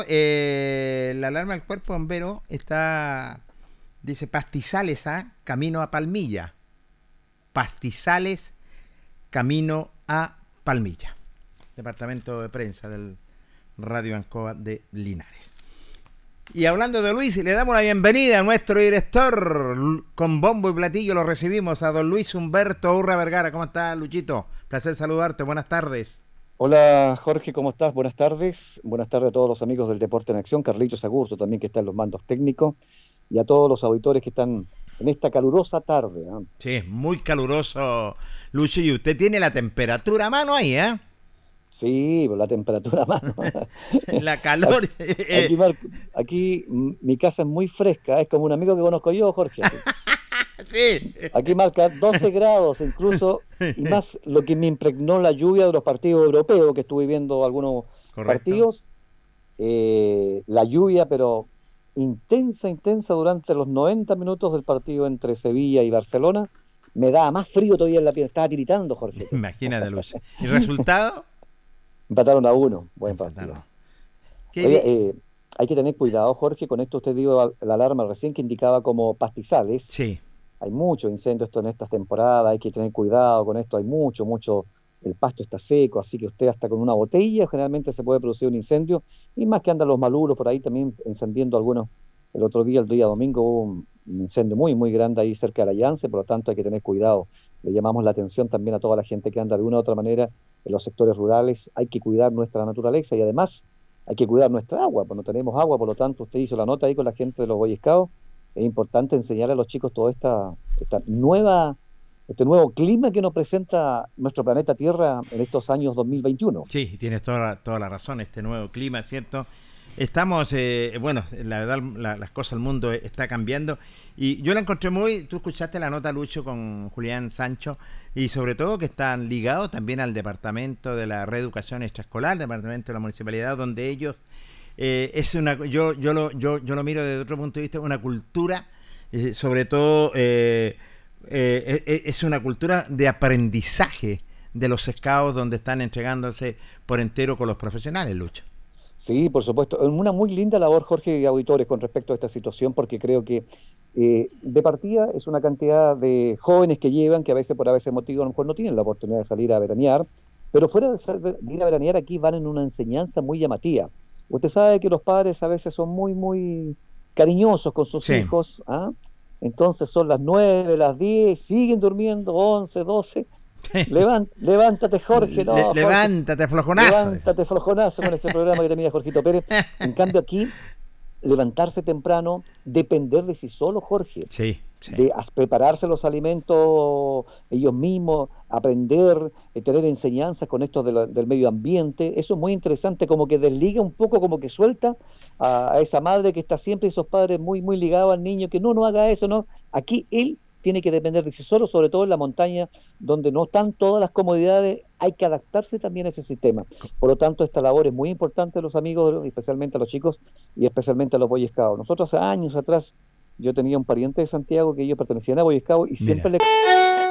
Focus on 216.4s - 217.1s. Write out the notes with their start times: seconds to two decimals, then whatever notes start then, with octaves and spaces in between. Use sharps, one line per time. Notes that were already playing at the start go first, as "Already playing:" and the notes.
Already playing: A4
216.64 F#4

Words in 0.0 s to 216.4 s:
Eh, la alarma del cuerpo bombero está, dice, pastizales, ¿ah? camino a Palmilla. Pastizales, camino a Palmilla. Departamento de prensa del Radio Ancoa de Linares. Y hablando de Luis, le damos la bienvenida a nuestro director. Con bombo y platillo lo recibimos a don Luis Humberto Urra Vergara. ¿Cómo está, Luchito? Placer saludarte. Buenas tardes. Hola Jorge, ¿cómo estás? Buenas tardes. Buenas tardes a todos los amigos del Deporte en Acción, Carlitos Agurto también que está en los mandos técnicos y a todos los auditores que están en esta calurosa tarde. ¿ah? Sí, muy caluroso, Lucho. Y usted tiene la temperatura a mano ahí, ¿eh? Sí, por la temperatura mano. la calor. aquí, Mar- aquí, mm, mi casa es muy fresca, es como un amigo que conozco yo, Jorge. sí. Aquí marca 12 grados incluso, y más lo que me impregnó la lluvia de los partidos europeos, que estuve viendo algunos Correcto. partidos. Eh, la lluvia, pero intensa, intensa durante los 90 minutos del partido entre Sevilla y Barcelona. Me daba más frío todavía en la piel. Estaba tiritando, Jorge. Imagínate, Lucho. ¿Y resultado? Empataron a uno. Buen partido. ¿Qué Oye, di- eh, hay que tener cuidado, Jorge. Con esto usted dio la alarma recién que indicaba como pastizales. Sí. Hay mucho incendio esto en estas temporadas. Hay que tener cuidado con esto. Hay mucho, mucho. El pasto está seco, así que usted hasta con una botella generalmente se puede producir un incendio. Y más que andan los maluros por ahí también encendiendo algunos. El otro día, el día domingo, hubo un un incendio muy, muy grande ahí cerca de la Yance, por lo tanto hay que tener cuidado. Le llamamos la atención también a toda la gente que anda de una u otra manera en los sectores rurales. Hay que cuidar nuestra naturaleza y además hay que cuidar nuestra agua, pues no tenemos agua, por lo tanto usted hizo la nota ahí con la gente de los Boy Scouts. Es importante enseñar a los chicos toda esta, esta nueva, este nuevo clima que nos presenta nuestro planeta Tierra en estos años 2021. Sí, tienes toda, toda la razón, este nuevo clima, ¿cierto? Estamos, eh, bueno, la verdad, la- las cosas, el mundo está cambiando. Y yo la encontré muy, tú escuchaste la nota, Lucho, con Julián Sancho, y sobre todo que están ligados también al departamento de la reeducación extraescolar, departamento de la municipalidad, donde ellos, eh, es una, yo, yo, lo, yo, yo lo miro desde otro punto de vista, una cultura, eh, sobre todo, eh, eh, eh, es una cultura de aprendizaje de los scouts donde están entregándose por entero con los profesionales, Lucho. Sí, por supuesto. Es Una muy linda labor, Jorge y auditores, con respecto a esta situación, porque creo que eh, de partida es una cantidad de jóvenes que llevan, que a veces por a veces motivo a lo mejor no tienen la oportunidad de salir a veranear, pero fuera de, ir a veranear aquí van en una enseñanza muy llamativa. Usted sabe que los padres a veces son muy, muy cariñosos con sus Sí. hijos, ¿ah? entonces son las 9, las 10, siguen durmiendo 11, 12. Levántate, Jorge. No, Le- Jorge. levántate, flojonazo. Levántate, flojonazo con ese programa que tenía Jorgito Pérez. En cambio, aquí, levantarse temprano, depender de sí solo, Jorge. Sí, de prepararse los alimentos ellos mismos, aprender, eh, tener enseñanzas con esto de del medio ambiente. Eso es muy interesante, como que desliga un poco, como que suelta a, a esa madre que está siempre y esos padres muy, muy ligados al niño, que no, no haga eso, no. Aquí él tiene que depender de sí solo, sobre todo en la montaña, donde no están todas las comodidades, hay que adaptarse también a ese sistema. Por lo tanto, esta labor es muy importante a los amigos, especialmente a los chicos y especialmente a los Boy Scouts. Nosotros hace años atrás, yo tenía un pariente de Santiago que ellos pertenecían a Boy Scouts y siempre le